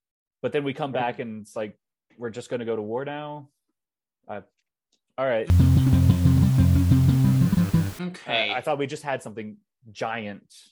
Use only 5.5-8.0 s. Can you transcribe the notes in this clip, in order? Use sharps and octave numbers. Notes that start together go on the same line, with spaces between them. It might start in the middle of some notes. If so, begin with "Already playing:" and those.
Already playing: F2
C3 A#3
C3
C#4
F2 C4
F2 F3
C3 F3
F3
C3 G3
F2 C4
F2 C#4
C3 C4
C3 A#3
G2 G3
G2 F3
G3
G2 F3
G2 E3